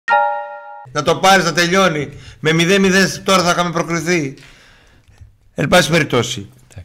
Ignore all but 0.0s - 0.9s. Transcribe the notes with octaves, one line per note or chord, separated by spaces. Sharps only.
D5 G#5 A#5 F6 A#6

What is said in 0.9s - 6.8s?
Να το πάρεις να τελειώνει. Με 0-0 τώρα θα είχαμε προκριθεί. Εν πάση περιπτώσει.